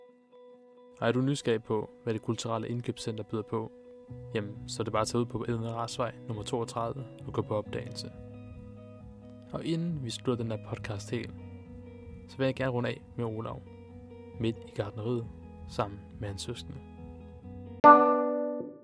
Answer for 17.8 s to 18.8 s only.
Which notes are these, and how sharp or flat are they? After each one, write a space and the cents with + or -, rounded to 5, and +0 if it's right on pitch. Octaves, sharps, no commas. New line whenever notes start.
B3 +0 D4 +0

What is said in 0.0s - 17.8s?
Og er du nysgerrig på, hvad det kulturelle indkøbscenter byder på, jamen, så er det bare at tage ud på Edna Rasvej nummer 32 og gå på opdagelse. Og inden vi slutter den her podcast helt, så vil jeg gerne runde af med Olav, midt i gardneriet, sammen med hans søskende.